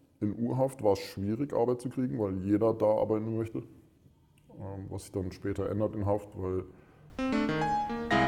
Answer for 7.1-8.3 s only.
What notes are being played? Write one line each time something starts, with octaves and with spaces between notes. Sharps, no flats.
C4
A3 D4
D#3
G#5
A#3
C2 G#3 E4 G#4 F5 A#6